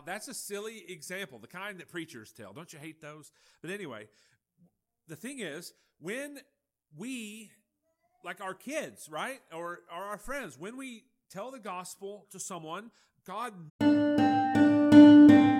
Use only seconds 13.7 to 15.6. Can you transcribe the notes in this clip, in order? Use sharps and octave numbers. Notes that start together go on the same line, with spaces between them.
D4
C4
D4
D4
C4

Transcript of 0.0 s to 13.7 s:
that's a silly example, the kind that preachers tell. Don't you hate those? But anyway, the thing is, when we, like our kids, right? Or, or our friends, when we tell the gospel to someone, God